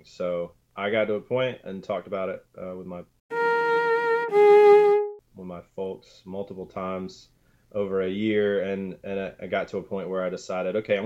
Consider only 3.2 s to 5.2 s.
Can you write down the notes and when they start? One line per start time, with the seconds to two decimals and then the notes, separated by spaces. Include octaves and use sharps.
3.34 A#4
4.31 G#4